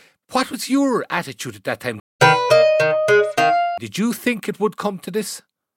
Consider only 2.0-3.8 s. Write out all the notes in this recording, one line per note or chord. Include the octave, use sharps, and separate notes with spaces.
D#3 B4
A#3 D#5
D#3
G#3
D#3 F5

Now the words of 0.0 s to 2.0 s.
What was your attitude at that time?